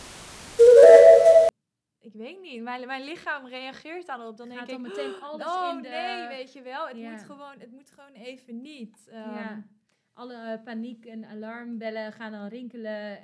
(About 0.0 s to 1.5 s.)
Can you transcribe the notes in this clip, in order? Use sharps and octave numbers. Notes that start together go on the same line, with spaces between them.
A#4
B4
C#5
E5
E5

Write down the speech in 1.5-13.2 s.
ik weet niet. Mijn, mijn lichaam reageert daarop. Dan denk Gaat ik, dan meteen alles oh in de... nee, weet je wel. Het, Ja. moet gewoon, het moet gewoon even niet. Ehm, Ja. Alle eh, paniek en alarmbellen gaan dan rinkelen.